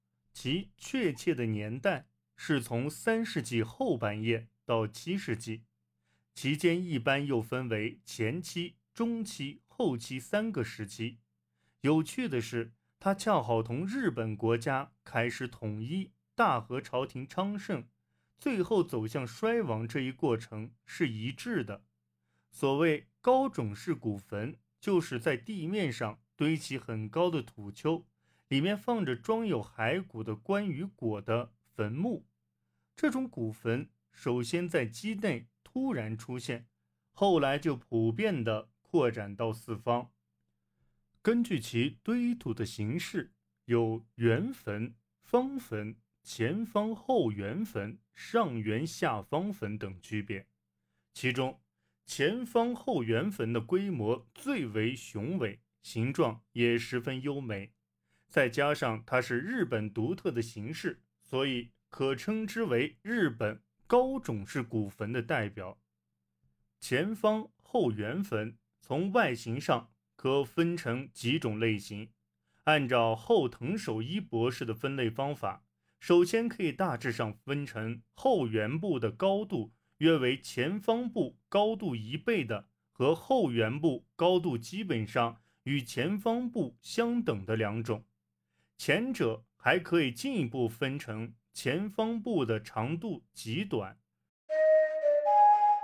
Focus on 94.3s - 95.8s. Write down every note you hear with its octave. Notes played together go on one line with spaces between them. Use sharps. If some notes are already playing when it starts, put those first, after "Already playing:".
D#5
D5
G#5